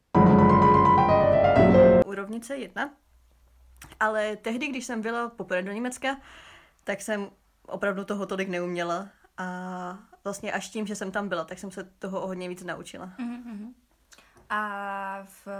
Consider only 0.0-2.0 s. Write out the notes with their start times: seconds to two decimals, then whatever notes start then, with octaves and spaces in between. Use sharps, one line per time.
0.15 F#1 F#2 D3 F3 G#3 B5
0.26 B5
0.38 B5
0.49 C6
0.62 B5
0.74 C6
0.85 B5
0.98 G5
1.09 D#5
1.20 D5
1.33 E5
1.44 F5
1.56 A#1 A#2 F#3 E5
1.74 C5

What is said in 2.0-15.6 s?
úrovni C1, ale tehdy, když jsem byla poprvé do Německa, tak jsem opravdu toho tolik neuměla a vlastně až tím, že jsem tam byla, tak jsem se toho o hodně víc naučila. Mm-hmm. A v,